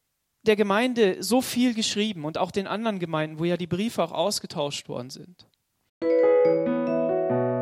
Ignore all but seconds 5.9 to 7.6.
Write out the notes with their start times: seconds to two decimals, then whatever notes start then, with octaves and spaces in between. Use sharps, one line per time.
6.02 E4 B4
6.10 C#5
6.19 G#4 B4
6.45 E3 C#5
6.66 B3
6.87 E3 E5
7.09 F#4
7.30 B2